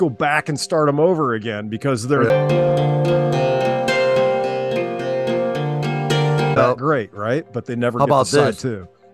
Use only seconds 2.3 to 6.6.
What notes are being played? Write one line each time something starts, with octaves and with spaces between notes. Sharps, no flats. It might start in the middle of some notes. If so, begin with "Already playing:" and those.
Already playing: D3 G3 C5 D5 G5
F3 A#3
D3
F3 A#3
C3
G3 A#3
C3 C5 F5
G3 A#3
C3
F3 A#3
C3
F3 A#3
D3
G3 A#3
D3 A#4 D5
G3 A#3